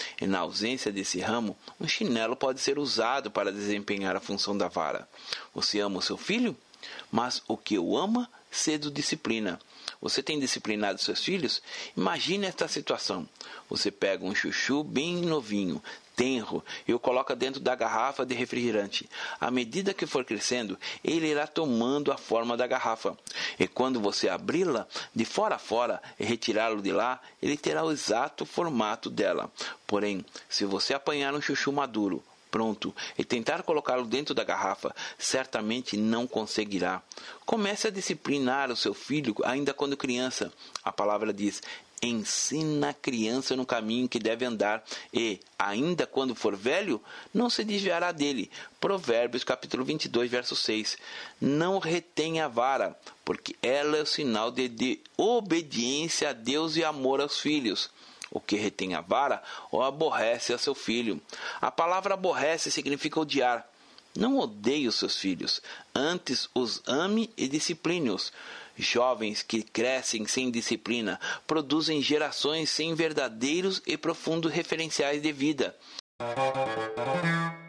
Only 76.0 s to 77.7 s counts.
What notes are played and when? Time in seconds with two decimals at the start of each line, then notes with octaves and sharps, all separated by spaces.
76.20 A#2
76.36 C3
76.54 C3
76.66 A2
76.77 A2
76.97 A#2
77.06 C3
77.13 F3
77.23 E3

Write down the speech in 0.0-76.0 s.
E na ausência desse ramo, um chinelo pode ser usado para desempenhar a função da vara. Você ama o seu filho? Mas o que o ama, cedo disciplina. Você tem disciplinado seus filhos? Imagine esta situação. Você pega um chuchu bem novinho, tenro, e o coloca dentro da garrafa de refrigerante. À medida que for crescendo, ele irá tomando a forma da garrafa. E quando você abri-la de fora a fora e retirá-lo de lá, ele terá o exato formato dela. Porém, se você apanhar um chuchu maduro, pronto e tentar colocá-lo dentro da garrafa, certamente não conseguirá. Comece a disciplinar o seu filho ainda quando criança. A palavra diz: ensina a criança no caminho que deve andar e, ainda quando for velho, não se desviará dele. Provérbios capítulo 22, verso 6. Não retenha a vara, porque ela é o sinal de, de obediência a Deus e amor aos filhos. O que retém a vara ou aborrece a seu filho. A palavra aborrece significa odiar. Não odeie os seus filhos, antes os ame e discipline-os. Jovens que crescem sem disciplina produzem gerações sem verdadeiros e profundos referenciais de vida.